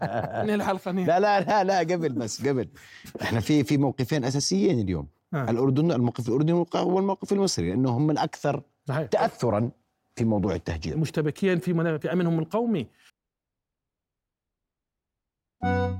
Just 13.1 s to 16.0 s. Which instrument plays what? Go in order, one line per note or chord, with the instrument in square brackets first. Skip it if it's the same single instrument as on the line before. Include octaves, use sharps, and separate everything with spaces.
[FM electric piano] F#2 [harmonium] B3 F#5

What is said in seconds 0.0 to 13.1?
من الحلقة. لا لا لا لا قبل بس قبل. إحنا في في موقفين أساسيين اليوم. آه. الأردن الموقف الأردني والموقف المصري لأنه هم الاكثر صحيح. تاثرا في موضوع التهجير. مشتبكين في في أمنهم القومي